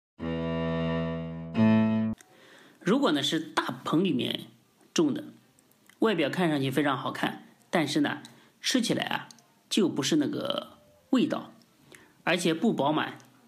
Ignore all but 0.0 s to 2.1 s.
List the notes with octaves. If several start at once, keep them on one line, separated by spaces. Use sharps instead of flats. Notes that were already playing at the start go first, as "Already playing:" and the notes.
E2 E3
A2 A3